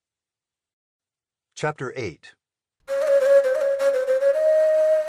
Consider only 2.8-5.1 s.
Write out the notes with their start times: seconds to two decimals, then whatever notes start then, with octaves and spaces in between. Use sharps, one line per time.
2.89 C#5
3.02 D#5
3.08 C#5
3.21 C5
3.26 C#5
3.44 C5
3.55 D#5
3.61 C#5
3.79 C#5
3.93 C5
4.07 C5
4.21 C#5
4.34 D#5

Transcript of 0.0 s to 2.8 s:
Chapter 8